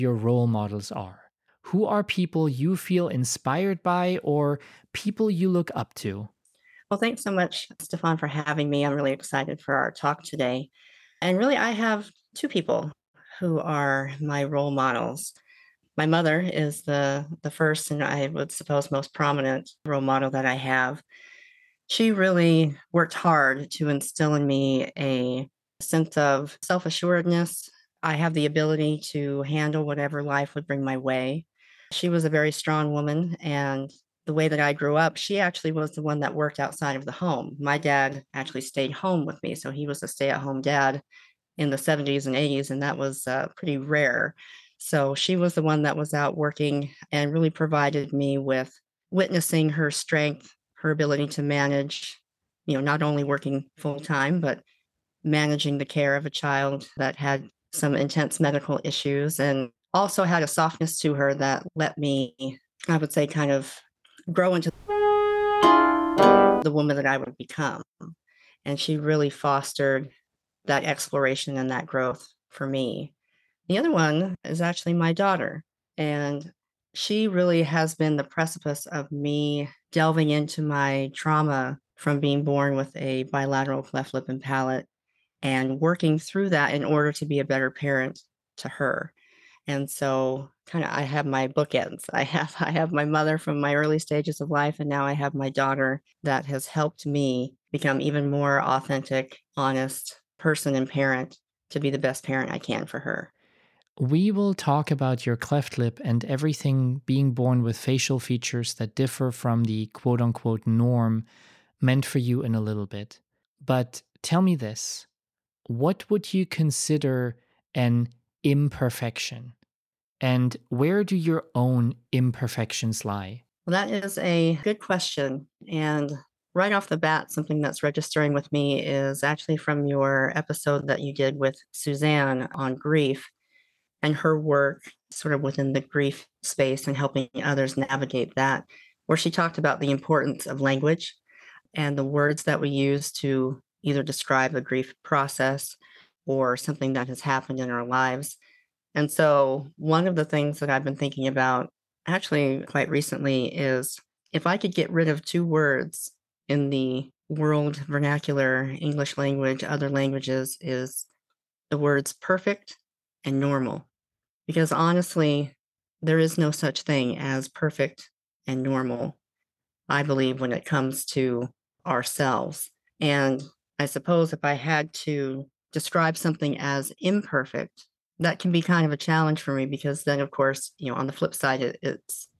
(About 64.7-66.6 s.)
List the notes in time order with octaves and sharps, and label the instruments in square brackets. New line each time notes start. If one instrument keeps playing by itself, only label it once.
[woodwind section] G#4
[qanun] D4 E4 F4 [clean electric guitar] C6
[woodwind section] D#2 B2 [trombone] G3 [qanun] G#3 B3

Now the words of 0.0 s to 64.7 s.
your role models are. Who are people you feel inspired by or people you look up to? Well, thanks so much, Stefan, for having me. I'm really excited for our talk today. And really, I have two people who are my role models. My mother is the, the first and I would suppose most prominent role model that I have. She really worked hard to instill in me a sense of self assuredness. I have the ability to handle whatever life would bring my way. She was a very strong woman and the way that I grew up, she actually was the one that worked outside of the home. My dad actually stayed home with me. So he was a stay at home dad in the 70s and 80s, and that was uh, pretty rare. So she was the one that was out working and really provided me with witnessing her strength, her ability to manage, you know, not only working full time, but managing the care of a child that had some intense medical issues and also had a softness to her that let me, I would say, kind of grow into